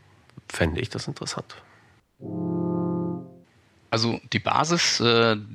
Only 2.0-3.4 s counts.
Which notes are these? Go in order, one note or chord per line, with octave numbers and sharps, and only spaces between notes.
G#2 C3 F3